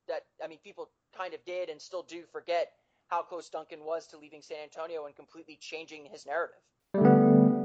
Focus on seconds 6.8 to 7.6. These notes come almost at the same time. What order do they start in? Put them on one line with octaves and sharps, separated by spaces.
G3 A3 D3 B3